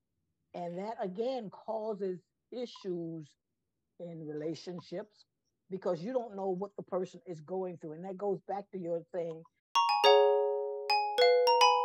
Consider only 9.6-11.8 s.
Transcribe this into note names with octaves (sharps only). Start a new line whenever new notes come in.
A#5 C#6
G#5
G#4 C#5 F#5 A#5
G#5
B4 F5
A#5
G#5 B5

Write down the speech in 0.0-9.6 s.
And that again causes issues in relationships because you don't know what the person is going through. And that goes back to your thing